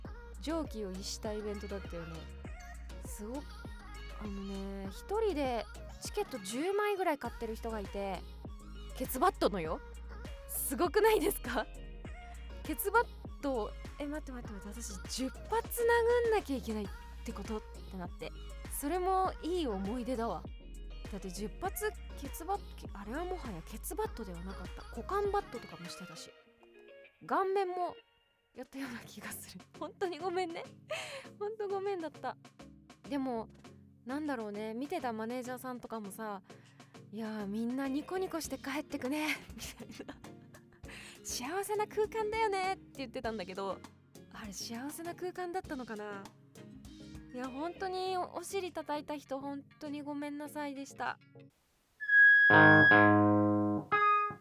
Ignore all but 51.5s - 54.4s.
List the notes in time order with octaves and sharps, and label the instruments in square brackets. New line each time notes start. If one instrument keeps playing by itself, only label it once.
[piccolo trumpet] G#6
[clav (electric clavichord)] G#2 D#3
G#2
[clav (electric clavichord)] G#4 [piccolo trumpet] D#6